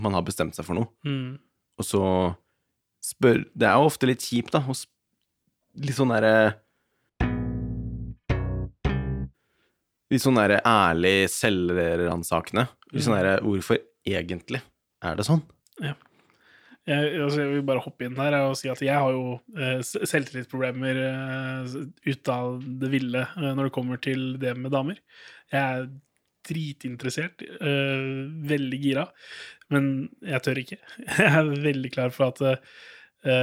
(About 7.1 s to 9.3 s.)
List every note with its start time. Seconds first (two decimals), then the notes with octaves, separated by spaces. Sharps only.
7.20 A#1 G#2 B3
8.29 B1 F#2 F#3
8.85 C2 C#3 F#3 G3